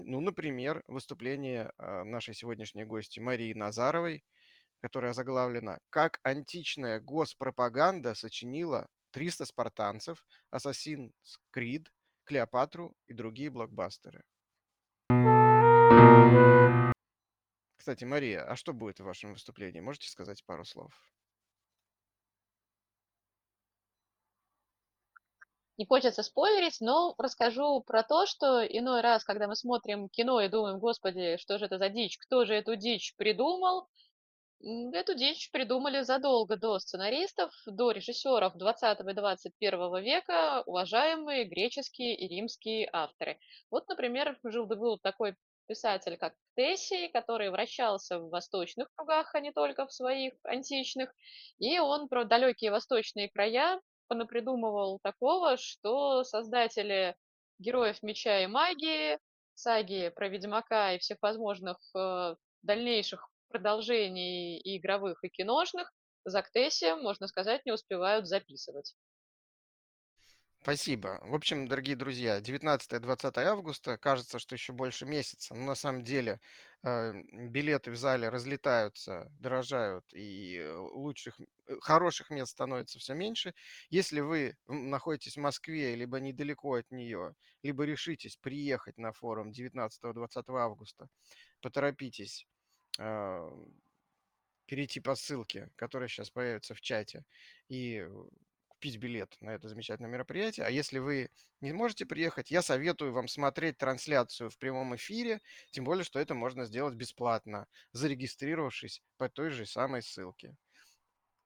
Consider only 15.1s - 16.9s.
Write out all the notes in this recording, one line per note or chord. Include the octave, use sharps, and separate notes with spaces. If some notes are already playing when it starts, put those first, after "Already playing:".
Already playing: B2
A4
A#4
A#2
B2
B4